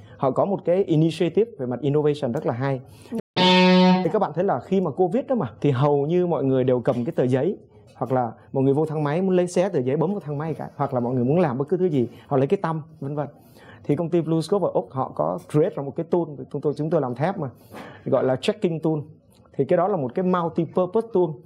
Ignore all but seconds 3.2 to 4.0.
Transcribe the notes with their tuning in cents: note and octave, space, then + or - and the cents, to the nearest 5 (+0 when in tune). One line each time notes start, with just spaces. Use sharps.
F#3 -20